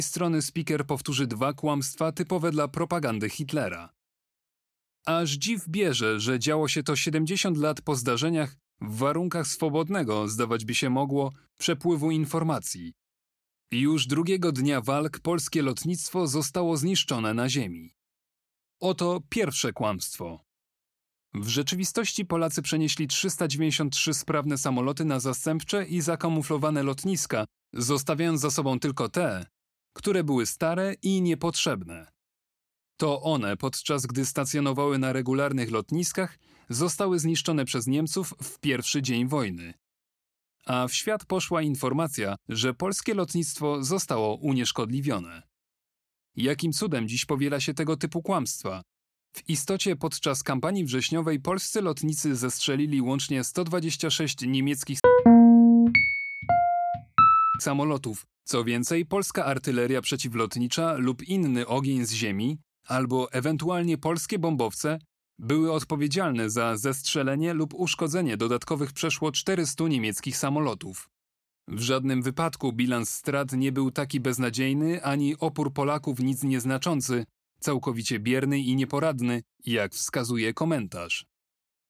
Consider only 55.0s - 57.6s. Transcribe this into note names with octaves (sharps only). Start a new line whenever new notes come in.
B4
A#3
C#7
F5
E6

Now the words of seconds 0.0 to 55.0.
strony speaker powtórzy dwa kłamstwa typowe dla propagandy Hitlera. Aż dziw bierze, że działo się to 70 lat po zdarzeniach w warunkach swobodnego, zdawać by się mogło, przepływu informacji. Już drugiego dnia walk polskie lotnictwo zostało zniszczone na ziemi. Oto pierwsze kłamstwo. W rzeczywistości Polacy przenieśli 393 sprawne samoloty na zastępcze i zakamuflowane lotniska, zostawiając za sobą tylko te, które były stare i niepotrzebne. To one, podczas gdy stacjonowały na regularnych lotniskach, zostały zniszczone przez Niemców w pierwszy dzień wojny. A w świat poszła informacja, że polskie lotnictwo zostało unieszkodliwione. Jakim cudem dziś powiela się tego typu kłamstwa, w istocie podczas kampanii wrześniowej polscy lotnicy zestrzelili łącznie 126 niemieckich